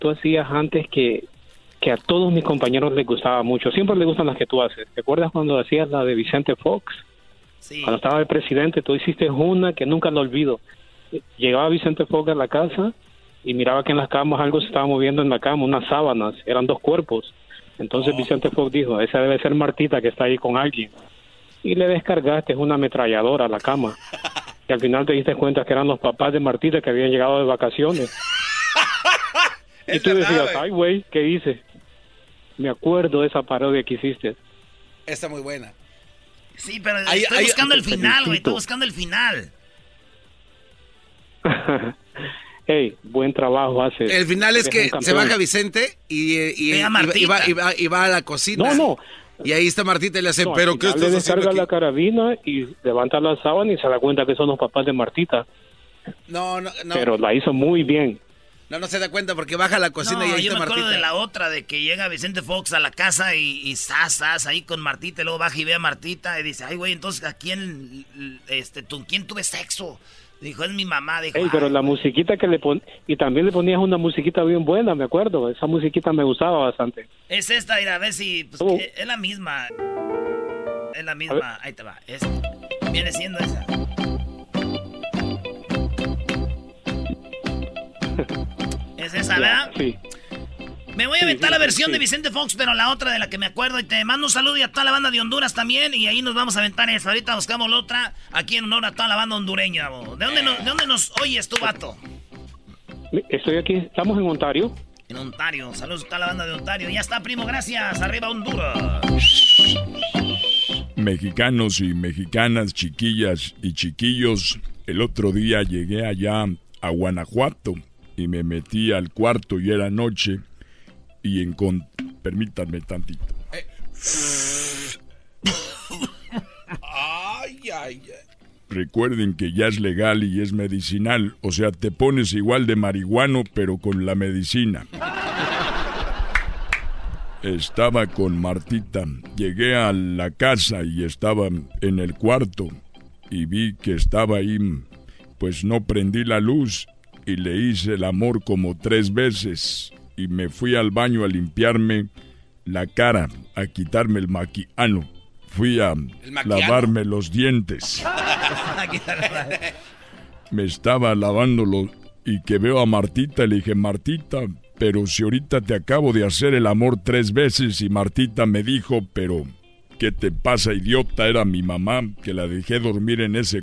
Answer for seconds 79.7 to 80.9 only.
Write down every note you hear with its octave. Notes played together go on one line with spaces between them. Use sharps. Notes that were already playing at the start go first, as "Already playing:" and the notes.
Already playing: A4 A#4
G4
E4
A4
A#4
A#4
A4
A#4
D5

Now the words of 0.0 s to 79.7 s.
tú hacías antes que, que a todos mis compañeros les gustaba mucho. Siempre les gustan las que tú haces. ¿Te acuerdas cuando hacías la de Vicente Fox? Sí. Cuando estaba el presidente, tú hiciste una que nunca lo olvido. Llegaba Vicente Fox a la casa y miraba que en las camas algo se estaba moviendo en la cama, unas sábanas, eran dos cuerpos. Entonces Vicente Fox dijo, esa debe ser Martita que está ahí con alguien. Y le descargaste una ametralladora a la cama. Y al final te diste cuenta que eran los papás de Martita que habían llegado de vacaciones. y tú decías, ay güey, ¿qué hice? Me acuerdo de esa parodia que hiciste. Está muy buena. Sí, pero Ahí- estoy ahí- buscando el final, güey. Estoy buscando el final. Hey, buen trabajo haces. El final es que se baja Vicente y, y, y- y va, y va- y va a la cocina. No, no. Y ahí está Martita y le hace, No, pero ¿qué le estás descarga haciendo la aquí? carabina y levanta la sábana y se da cuenta que son los papás de Martita. No, no, no. Pero la hizo muy bien. No, no se da cuenta porque baja a la cocina no, y ahí yo está me acuerdo Martita. de la otra, de que llega Vicente Fox a la casa y, y sas, sas, ahí con Martita, y luego baja y ve a Martita y dice, ay, güey, entonces, ¿a quién, este, tú, quién tuve sexo? Dijo, es mi mamá, dijo, Ey, pero la musiquita que le pon y también le ponías una musiquita bien buena, me acuerdo. Esa musiquita me gustaba bastante. es esta, mira, a ver si, pues, Oh. que es la misma,